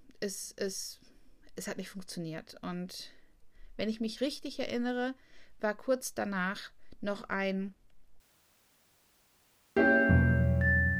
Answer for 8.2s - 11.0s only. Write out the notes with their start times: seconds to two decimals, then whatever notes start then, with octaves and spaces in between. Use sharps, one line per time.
9.76 A#3 C#4 E4 G4 G6 C7
10.09 E2 B2 F3 F#3
10.61 A6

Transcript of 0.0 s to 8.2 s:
es, es, es hat nicht funktioniert. Und wenn ich mich richtig erinnere, war kurz danach noch ein,